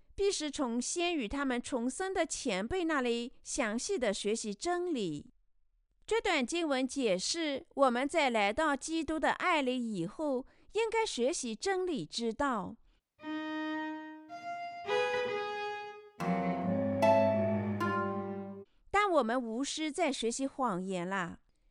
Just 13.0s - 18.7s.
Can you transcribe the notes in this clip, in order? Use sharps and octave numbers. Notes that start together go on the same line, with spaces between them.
D#4
F5
G#4 B4
G#4
F2 C3 E3 F#3 A#3
G#2 G3 C4 C#5
E5 A5
A#2 F#4
G3 F4